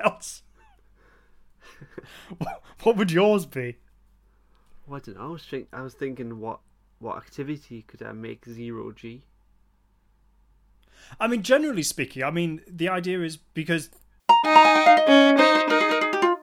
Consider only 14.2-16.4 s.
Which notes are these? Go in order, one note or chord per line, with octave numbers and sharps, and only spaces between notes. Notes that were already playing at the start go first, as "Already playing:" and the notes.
A#5
D#4 G#5
A#5
G#5
G5
F5
D#5
C#4
D#4 C5
C5
D#4 A#4
G#4
A#4
G#4
G4
F4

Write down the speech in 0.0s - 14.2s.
else. what, what would yours be? Well, I don't know. I was, think- I was thinking what what activity could I make zero G? I mean, generally speaking, I mean the idea is because